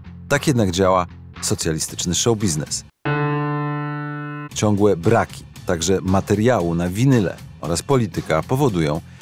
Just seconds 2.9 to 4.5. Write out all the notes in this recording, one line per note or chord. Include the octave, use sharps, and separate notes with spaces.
D3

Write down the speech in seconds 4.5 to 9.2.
Ciągłe braki, także materiału na winyle oraz polityka powodują,